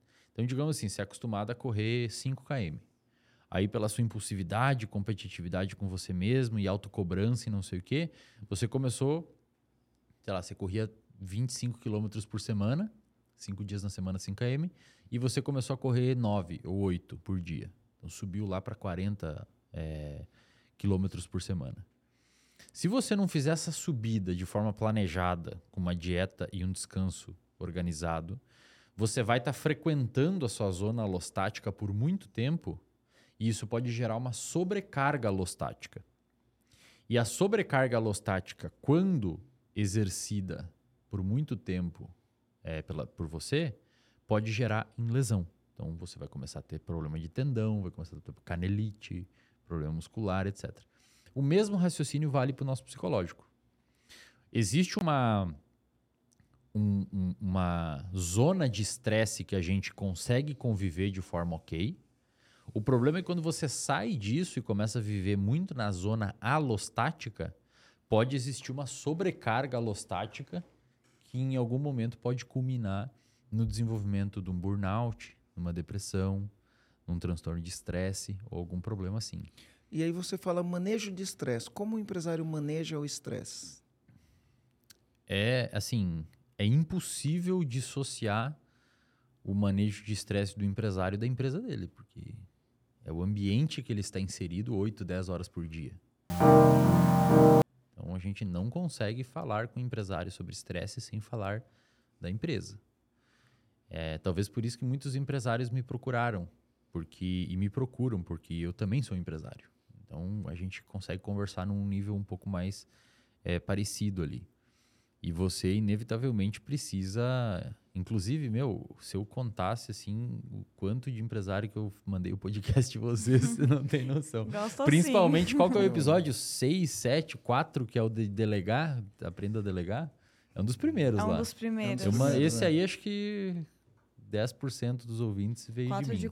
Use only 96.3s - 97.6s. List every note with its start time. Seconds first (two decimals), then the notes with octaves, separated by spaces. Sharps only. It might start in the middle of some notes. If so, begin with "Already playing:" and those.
Already playing: F2
96.40 C3 D#3 G3 A#3
96.84 F2
97.29 C3 D#3 G3 A#3